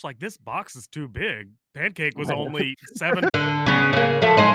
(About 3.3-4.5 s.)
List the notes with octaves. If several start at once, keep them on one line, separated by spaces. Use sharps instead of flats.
D3
C#3 B3
C#3 A#3
F3 A3
G#3 D#4 C5